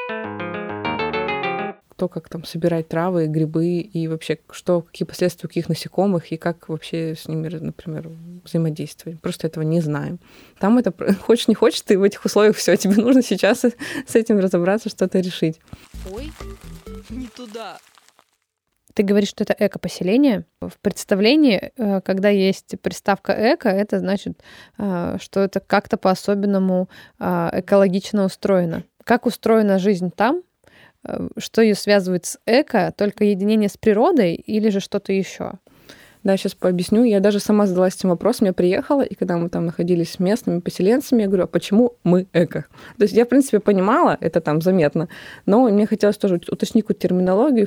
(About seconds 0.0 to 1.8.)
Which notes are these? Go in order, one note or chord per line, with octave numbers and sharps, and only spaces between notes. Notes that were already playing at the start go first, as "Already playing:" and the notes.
Already playing: B4
A3
G#2
F3
G#3
G#2
D#2 A#4
D#2 A4
F#3 A4
C#3 G#4
F3 G4
G#3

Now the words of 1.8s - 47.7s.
то, как там собирать травы, грибы, и вообще, что, какие последствия у каких насекомых, и как вообще с ними, например, взаимодействовать. Просто этого не знаем. Там это, хочешь не хочешь, ты в этих условиях все, тебе нужно сейчас с этим разобраться, что-то решить. Ой, не туда. Ты говоришь, что это эко-поселение. В представлении, э, когда есть приставка эко, это значит, э, что это как-то по-особенному э, экологично устроено. Как устроена жизнь там? Что ее связывает с эко? Только единение с природой или же что-то еще? Да, сейчас пообъясню. Я даже сама задалась этим вопросом. Я приехала, и когда мы там находились с местными поселенцами, я говорю, а почему мы эко? То есть я, в принципе, понимала, это там заметно, но мне хотелось тоже уточнить какую-то терминологию.